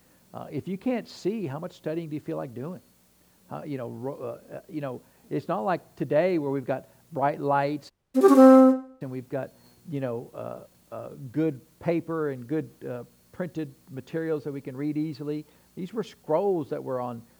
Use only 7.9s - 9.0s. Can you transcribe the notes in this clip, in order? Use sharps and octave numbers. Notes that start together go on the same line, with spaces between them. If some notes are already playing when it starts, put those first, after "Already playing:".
C4
G4
C#4
C4